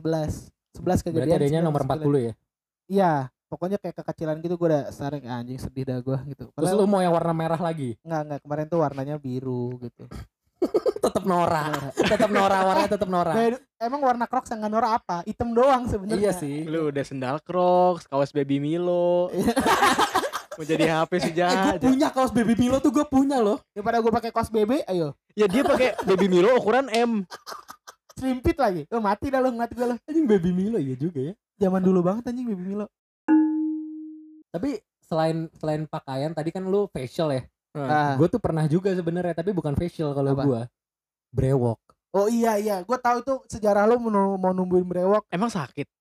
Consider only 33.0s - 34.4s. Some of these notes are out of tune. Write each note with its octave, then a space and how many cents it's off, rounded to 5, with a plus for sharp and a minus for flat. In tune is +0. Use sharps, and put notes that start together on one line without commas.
D#4 +0 C5 +0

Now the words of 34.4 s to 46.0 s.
Tapi selain selain pakaian tadi kan lu facial ya. Ah. Gue tuh pernah juga sebenarnya tapi bukan facial kalau gue. Brewok. Oh iya iya, gue tahu itu sejarah lo mau, mau numbuhin brewok. Emang sakit.